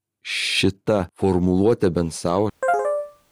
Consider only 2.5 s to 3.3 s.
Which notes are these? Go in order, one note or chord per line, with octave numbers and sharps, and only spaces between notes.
C5
F5
G#4
C5
D5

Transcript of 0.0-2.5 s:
šita formuluotė bent savo,